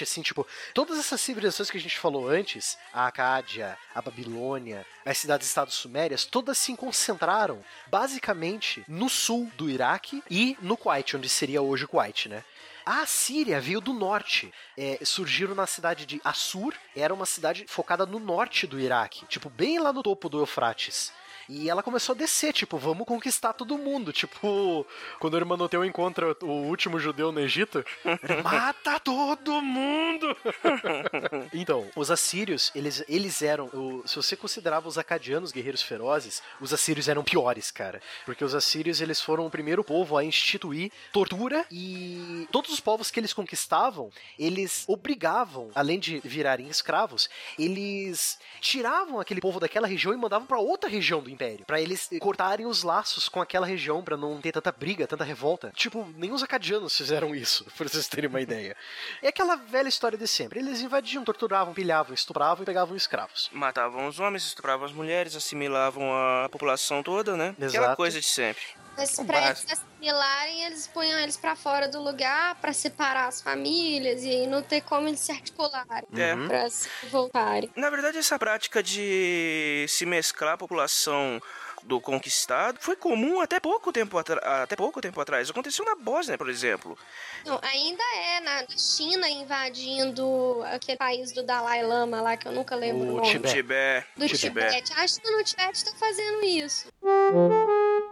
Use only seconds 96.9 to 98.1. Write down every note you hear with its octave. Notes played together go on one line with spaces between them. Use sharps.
G4
F3
A4
G#4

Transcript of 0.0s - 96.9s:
assim, tipo, todas essas civilizações que a gente falou antes, a Acádia, a Babilônia, as cidades-estados sumérias, todas se concentraram basicamente no sul do Iraque e no Kuwait, onde seria hoje o Kuwait, né? A Síria veio do norte. É, surgiram na cidade de Assur. Era uma cidade focada no norte do Iraque. Tipo, bem lá no topo do Eufrates. E ela começou a descer, tipo, vamos conquistar todo mundo. Tipo, quando o Hermanoteu encontra o último judeu no Egito, mata todo mundo! então, os assírios, eles, eles eram. o- se você considerava os acadianos guerreiros ferozes, os assírios eram piores, cara. Porque os assírios, eles foram o primeiro povo a instituir tortura e todos os povos que eles conquistavam, eles obrigavam, além de virarem escravos, eles tiravam aquele povo daquela região e mandavam pra outra região do império, Pra eles cortarem os laços com aquela região pra não ter tanta briga, tanta revolta. Tipo, nem os acadianos fizeram isso, pra vocês terem uma ideia. É aquela velha história de sempre. Eles invadiam, torturavam, pilhavam, estupravam e pegavam escravos. Matavam os homens, estupravam as mulheres, assimilavam a população toda, né? Aquela Exato. coisa de sempre. Mas pra eles assimilarem, eles punham eles pra fora do lugar pra separar as famílias e não ter como eles se articularem É. pra se voltarem. Na verdade, essa prática de se mesclar a população do conquistado foi comum até pouco tempo, até pouco tempo atrás. Aconteceu na Bósnia, por exemplo. Não, ainda é na China invadindo aquele país do Dalai Lama lá, que eu nunca lembro o, O nome. Tibete. Do Tibete. A China no Tibete tá fazendo isso.